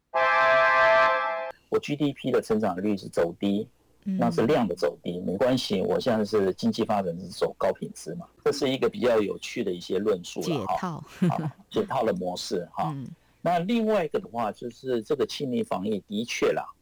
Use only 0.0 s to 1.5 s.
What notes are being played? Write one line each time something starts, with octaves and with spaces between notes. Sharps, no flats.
C5 E5 G#5 A5 C6 D6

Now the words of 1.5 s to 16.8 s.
我 GDP 的成长率是走低，那是量的走低，没关系，我现在是经济发展是走高品质嘛，这是一个比较有趣的一些论述了哈，解套的模式哈。那另外一个的话，就是这个清零防疫的确啦，